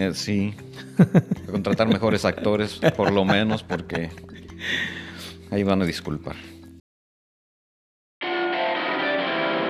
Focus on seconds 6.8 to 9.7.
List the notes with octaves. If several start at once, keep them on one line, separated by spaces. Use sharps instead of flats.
D4 F4 F#5
C5 E5 F5 A5
C#4 D#4 E4 F#4
G4 C#5 D5
E2 G3 A#3 C#4 E4 C5